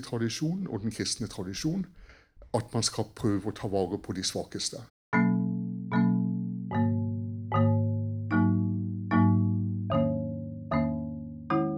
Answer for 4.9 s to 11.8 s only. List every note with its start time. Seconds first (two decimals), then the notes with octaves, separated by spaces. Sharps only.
5.13 B2 F#3 A#3 C#4
5.92 B2 F#3 A#3 C#4
6.71 G#2 D#3 A#3
7.52 G#2 D#3 A#3
8.31 G#2 F#3 A#3 D#4
9.11 G#2 F#3 A#3 D#4
9.90 E2 D#3 A#3 C#4
10.71 E2 D#3 A#3 C#4
11.50 D#3 G#3 C#4 E4